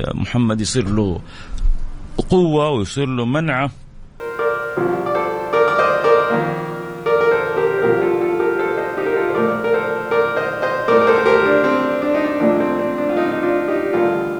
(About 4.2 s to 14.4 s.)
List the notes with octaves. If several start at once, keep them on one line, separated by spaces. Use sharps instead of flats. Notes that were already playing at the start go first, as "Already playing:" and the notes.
Already playing: A#4 C5
A#4 D5
C2 C3 F3
D5
A4 C5
A#4 D5
D5
C5 D#5
A#4 D5
F2 D#3 A#3
A#4 D5
A#4
A4 C5
G4 A#4
C5
C2 C3 F3 A#3 G4 A#4
F4 A4
F4 A4
G4 A#4
A4 C5
C5 D#5
D#4 G4
A#4
F4 A4
C5
A#1 A#2 A3 A#4 D5
A#4
A4 C5
A#4 D5
C5 D#5
C5 D#5
A2 A3 A#4 D5
A#4
A4 C5
C5
G4 A#4
D4
C4
D4
D#4
D4
A#1 A#2 A3 D4
C4
C4
D4
F4
C4 D#4
D#4
D4 F4
D#4 G4
A1 G2 D3 G3 A#3 F4 A4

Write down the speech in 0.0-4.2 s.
محمد يصير له قوة ويصير له منعة